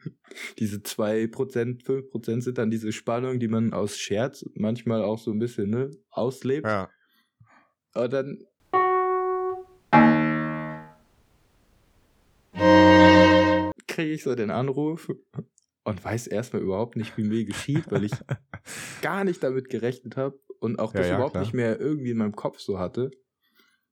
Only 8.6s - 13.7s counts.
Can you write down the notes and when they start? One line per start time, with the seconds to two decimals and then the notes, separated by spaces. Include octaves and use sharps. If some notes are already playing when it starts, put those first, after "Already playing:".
8.74 F#4
9.93 D#2
12.56 F#2 D#4 C5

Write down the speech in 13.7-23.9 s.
kriege ich so den Anruf und weiß erstmal überhaupt nicht, wie mir geschieht, weil ich gar nicht damit gerechnet habe und auch Ja, das ja, überhaupt klar. nicht mehr irgendwie in meinem Kopf so hatte.